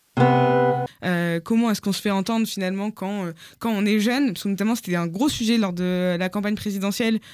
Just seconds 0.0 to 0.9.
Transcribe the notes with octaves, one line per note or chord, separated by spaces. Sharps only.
C3 B3